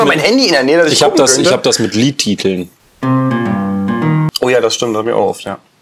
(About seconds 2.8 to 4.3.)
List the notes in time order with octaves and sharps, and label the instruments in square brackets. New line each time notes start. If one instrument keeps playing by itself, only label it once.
[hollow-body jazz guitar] C3
A#2
G2
A#2
D#3